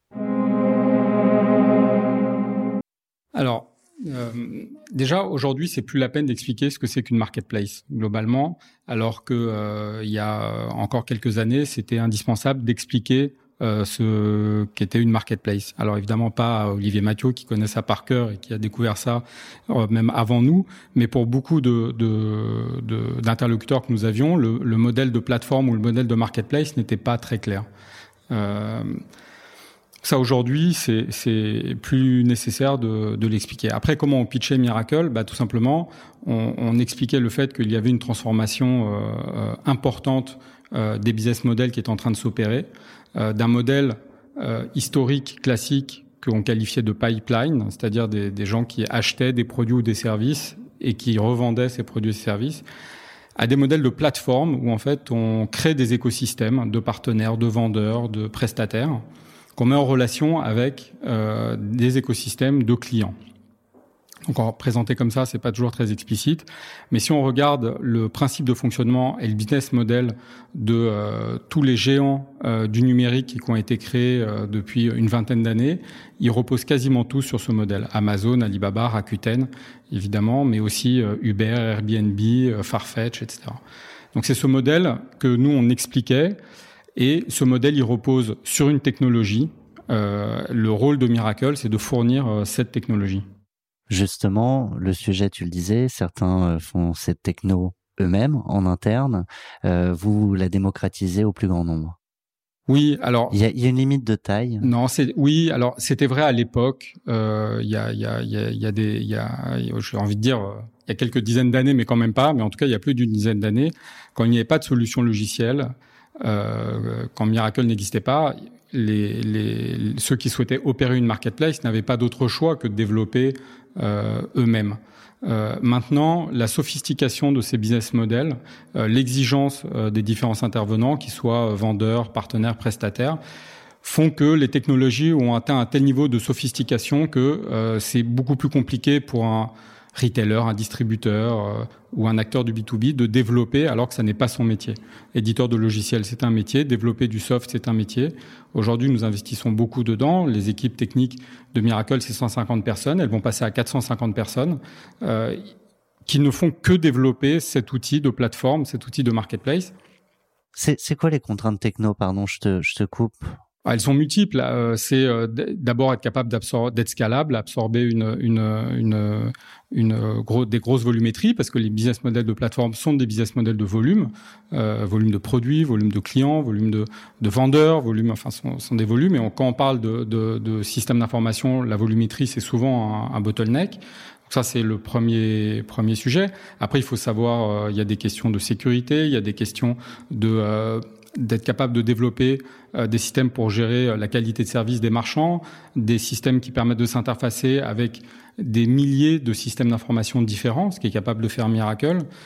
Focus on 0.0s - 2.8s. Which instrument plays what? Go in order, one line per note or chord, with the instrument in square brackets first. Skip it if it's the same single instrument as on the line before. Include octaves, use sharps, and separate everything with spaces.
[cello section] B2 G3 G#3 C4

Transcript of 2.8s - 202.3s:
Alors Euh, déjà, aujourd'hui, c'est plus la peine d'expliquer ce que c'est qu'une marketplace globalement, alors que euh, y a encore quelques années, c'était indispensable d'expliquer euh, ce qu'était une marketplace. Alors évidemment pas à Olivier Mathieu qui connaît ça par cœur et qui a découvert ça euh, même avant nous, mais pour beaucoup de, d'interlocuteurs que nous avions, le, le, modèle de plateforme ou le modèle de marketplace n'était pas très clair. Euh, ça aujourd'hui, c'est plus nécessaire de, de l'expliquer. Après, comment on pitchait Miracle? Bah, Tout simplement, on, on, expliquait le fait qu'il y avait une transformation euh, euh importante euh, des business models qui est en train de s'opérer, euh, d'un modèle euh, historique, classique, qu'on qualifiait de pipeline, c'est-à-dire des, des gens qui achetaient des produits ou des services et qui revendaient ces produits et services, à des modèles de plateforme où en fait on crée des écosystèmes de partenaires, de vendeurs, de prestataires qu'on met en relation avec euh, des écosystèmes de clients. Donc, en présenté comme ça, c'est pas toujours très explicite, mais si on regarde le principe de fonctionnement et le business model de euh, tous les géants euh, du numérique qui ont été créés euh, depuis une vingtaine d'années, ils reposent quasiment tous sur ce modèle. Amazon, Alibaba, Rakuten, évidemment, mais aussi euh, Uber, Airbnb, euh, Farfetch, etc. Donc, c'est ce modèle que nous on expliquait et ce modèle, il repose sur une technologie. Euh, le rôle de Miracle, c'est de fournir euh, cette technologie. Justement, le sujet, tu le disais, certains euh, font cette techno eux-mêmes en interne. Euh, vous la démocratisez au plus grand nombre. Oui, alors il y a, y a, une limite de taille? Non, c'est oui. Alors c'était vrai à l'époque. Il y, a, y, a, y, a, y a des, il y a, j'ai envie de dire, il y a quelques dizaines d'années, mais quand même pas. Mais en tout cas, il y a plus d'une dizaine d'années, quand il n'y avait pas de solution logicielle, quand Miracle n'existait pas, les, les, ceux qui souhaitaient opérer une marketplace n'avaient pas d'autre choix que de développer euh, eux-mêmes. Euh, maintenant, la sophistication de ces business models, euh, l'exigence euh, des différents intervenants, qu'ils soient vendeurs, partenaires, prestataires, font que les technologies ont atteint un tel niveau de sophistication que euh, c'est beaucoup plus compliqué pour un, retailer, un distributeur euh, ou un acteur du B2B de développer alors que ça n'est pas son métier. Éditeur de logiciels, c'est un métier. Développer du soft, c'est un métier. Aujourd'hui, nous investissons beaucoup dedans. Les équipes techniques de Miracle, c'est 150 personnes. Elles vont passer à 450 personnes euh, qui ne font que développer cet outil de plateforme, cet outil de marketplace. C'est quoi les contraintes techno? Pardon, je te, je te coupe. Ah, elles sont multiples. Euh, c'est euh, d'abord être capable d'être scalable, absorber une, une, une, une gros, des grosses volumétries, parce que les business models de plateforme sont des business models de volume, euh, volume de produits, volume de clients, volume de, de vendeurs, volume, enfin, sont, sont des volumes. Et on, quand on parle de, de, de système d'information, la volumétrie c'est souvent un, un bottleneck. Ça, c'est le premier, premier sujet. Après, il faut savoir, euh, il y a des questions de sécurité, il y a des questions de, euh, d'être capable de développer euh, des systèmes pour gérer euh, la qualité de service des marchands, des systèmes qui permettent de s'interfacer avec des milliers de systèmes d'information différents, ce qui est capable de faire Miracle,